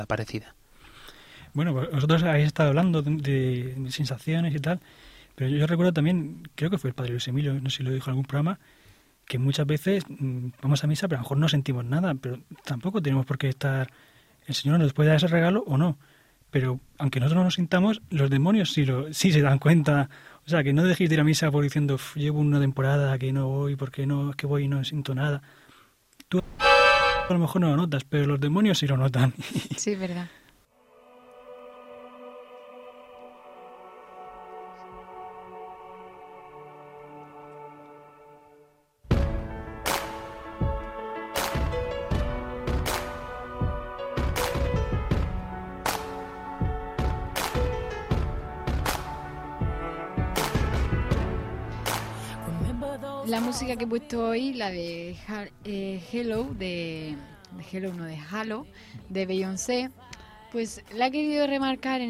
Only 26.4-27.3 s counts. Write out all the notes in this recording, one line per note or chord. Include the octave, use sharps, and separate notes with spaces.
B4 C#5 D5 G#5 E6 G6